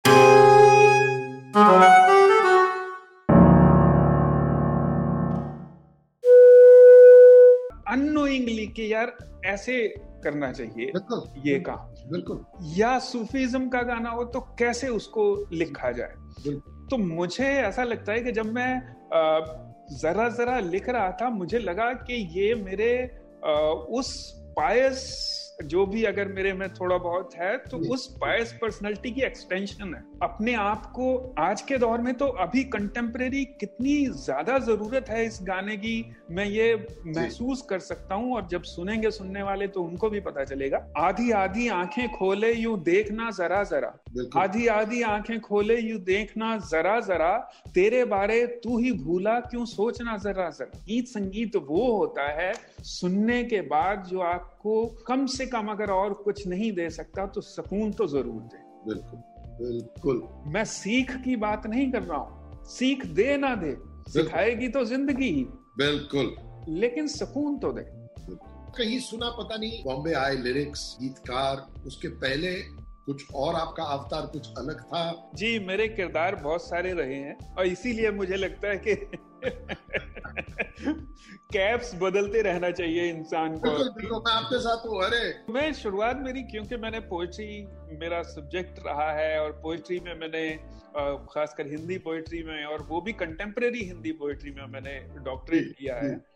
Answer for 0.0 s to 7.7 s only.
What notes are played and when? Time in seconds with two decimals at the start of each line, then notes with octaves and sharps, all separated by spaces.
0.05 C3 G#4 G#5
1.55 G#3
1.67 F#3
1.81 F#5
2.08 G4
2.29 A4
2.43 F#4
3.29 D1 A#1 D#4
6.24 B4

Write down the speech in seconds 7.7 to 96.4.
अनोइंगली कि यार ऐसे करना चाहिए बिल्कुल। ये काम। बिल्कुल। या सूफीज्म का गाना हो तो कैसे उसको लिखा जाए? तो मुझे ऐसा लगता है कि जब मैं जरा जरा लिख रहा था मुझे लगा कि ये मेरे उस pais जो भी अगर मेरे में थोड़ा बहुत है तो उस पायस पर्सनैलिटी की एक्सटेंशन है। अपने आप को आज के दौर में तो अभी कंटेम्प्रेरी कितनी ज़्यादा ज़रूरत है इस गाने की मैं ये महसूस कर सकता हूँ और जब सुनेंगे सुनने वाले तो उनको भी पता चलेगा। आधी आधी आँखें खोले यू देखना जरा जरा। आधी आधी आँखें खोले यू देखना जरा जरा। तेरे बारे तू ही भूला क्यों सोचना जरा जरा। गीत संगीत वो होता है सुनने के बाद जो आपको कम से कम अगर और कुछ नहीं दे सकता तो सुकून तो ज़रूर दे। बिल्कुल बिल्कुल। मैं सीख की बात नहीं कर रहा हूँ। सीख दे ना दे सिखाएगी तो ज़िंदगी ही। बिल्कुल। लेकिन सुकून तो दे। कहीं सुना पता नहीं बॉम्बे आए लिरिक्स गीतकार उसके पहले कुछ और आपका अवतार कुछ अलग था? जी मेरे किरदार बहुत सारे रहे हैं और इसीलिए मुझे लगता है कि कैप्स बदलते रहना चाहिए इंसान को। मैं आपके साथ हूँ अरे। मैं शुरुआत मेरी क्योंकि मैंने पोइट्री मेरा सब्जेक्ट रहा है और पोइट्री में मैंने खासकर हिंदी पोइट्री में और वो भी कंटेम्प्रेरी हिंदी पोइट्री में मैंने डॉक्टरेट किया है।